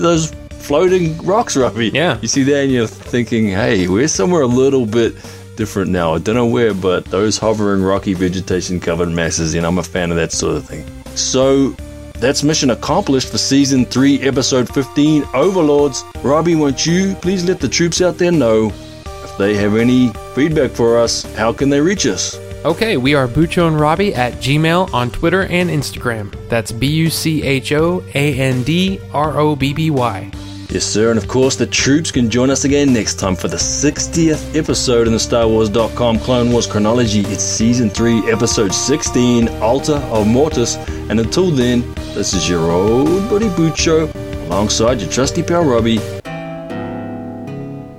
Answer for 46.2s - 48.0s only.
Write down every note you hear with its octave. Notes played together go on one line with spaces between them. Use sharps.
E3 C4 C#4
G#2 F3 B3
C#3 B3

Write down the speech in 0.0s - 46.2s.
Those floating rocks, Robbie. Yeah. You see that and you're thinking, hey, we're somewhere a little bit different now. I don't know where, but those hovering rocky vegetation covered masses, know, I'm a fan of that sort of thing. So that's mission accomplished for season 3, episode 15 Overlords. Robbie, won't you please let the troops out there know if they have any feedback for us? How can they reach us? Okay, we are Bucho and Robbie at Gmail on Twitter and Instagram. That's B U C H O A N D R O B B Y. Yes, sir, and of course, the troops can join us again next time for the 60th episode in the Star Wars.com Clone Wars chronology. It's season 3, episode 16, Altar of Mortis. And until then, this is your old buddy Bucho alongside your trusty pal Robbie,